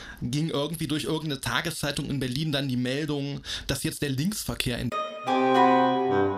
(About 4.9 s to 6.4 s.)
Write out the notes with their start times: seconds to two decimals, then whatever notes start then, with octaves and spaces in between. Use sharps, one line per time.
4.92 D#5
5.27 C3 G4 G#5 D6
5.54 F#4 G#5 B5
6.10 G2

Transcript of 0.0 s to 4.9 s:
ging irgendwie durch irgendeine Tageszeitung in Berlin dann die Meldung, dass jetzt der Linksverkehr in